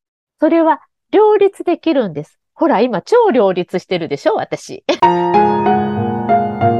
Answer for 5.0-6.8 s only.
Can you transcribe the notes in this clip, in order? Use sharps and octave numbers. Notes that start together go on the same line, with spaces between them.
F3 A#5
G#3 G#5
G#3 F#5
A#2
G#3 F5
A#2 F5